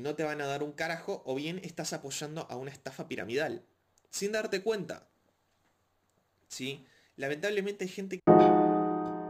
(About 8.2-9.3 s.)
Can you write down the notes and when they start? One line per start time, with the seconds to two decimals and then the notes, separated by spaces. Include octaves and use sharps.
8.27 F3 G#3 D#4 F#4